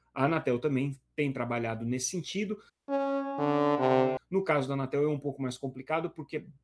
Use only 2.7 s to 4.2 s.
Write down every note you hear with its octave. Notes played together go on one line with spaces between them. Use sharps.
C#4
D3
C3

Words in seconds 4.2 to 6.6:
No caso da Anatel é um pouco mais complicado, porque